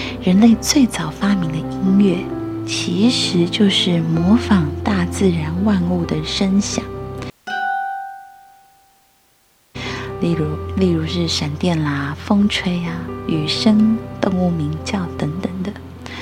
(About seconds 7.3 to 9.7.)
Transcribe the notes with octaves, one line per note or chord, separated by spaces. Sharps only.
F#5 G5